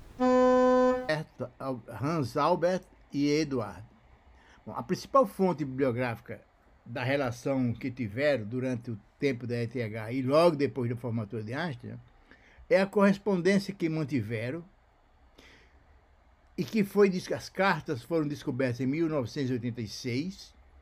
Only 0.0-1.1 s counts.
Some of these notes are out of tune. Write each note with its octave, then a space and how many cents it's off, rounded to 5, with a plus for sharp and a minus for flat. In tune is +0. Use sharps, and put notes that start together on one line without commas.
B3 +45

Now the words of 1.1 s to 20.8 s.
Hans Albert e Eduardo. Bom, a principal fonte bibliográfica da relação que tiveram durante o tempo da ETH e logo depois da formatura de Einstein é a correspondência que mantiveram e que foi as cartas foram descobertas em 1986,